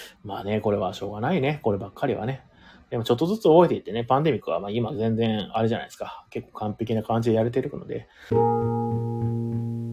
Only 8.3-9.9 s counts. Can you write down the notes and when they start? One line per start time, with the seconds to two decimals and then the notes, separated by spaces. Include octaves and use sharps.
8.31 A#2 G#4 A#4
8.62 A#2
8.91 A#2
9.22 A#2
9.52 A#2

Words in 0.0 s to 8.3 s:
まあね、これはしょうがないね。こればっかりはね。でもちょっとずつ覚えていってね、パンデミックはまあ今全然あれじゃないですか。結構完璧な感じでやれてるので。